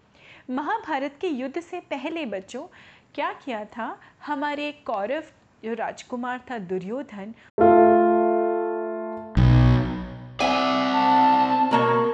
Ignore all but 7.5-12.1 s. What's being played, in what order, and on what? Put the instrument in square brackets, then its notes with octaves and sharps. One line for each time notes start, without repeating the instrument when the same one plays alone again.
[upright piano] A3 F4
[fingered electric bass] B1
[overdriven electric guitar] C4 D5 [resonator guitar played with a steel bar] E5 G#5 [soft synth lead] F#5
[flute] A5
[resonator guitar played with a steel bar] B2 A#3 C#5 [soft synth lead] A#4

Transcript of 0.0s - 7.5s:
महाभारत के युद्ध से पहले बच्चों, क्या किया था? हमारे कौरव, जो राजकुमार था दुर्योधन,